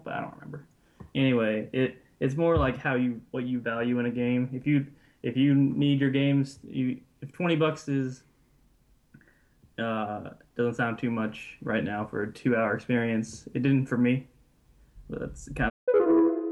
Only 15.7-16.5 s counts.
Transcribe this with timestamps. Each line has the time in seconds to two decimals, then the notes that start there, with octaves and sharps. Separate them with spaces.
15.88 B4
15.94 G#4
16.00 F4
16.06 E4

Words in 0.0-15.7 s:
but I don't remember. Anyway, it it's more like how you what you value in a game. If you if you need your games, you if twenty bucks is uh, doesn't sound too much right now for a two-hour experience. It didn't for me, but it's kind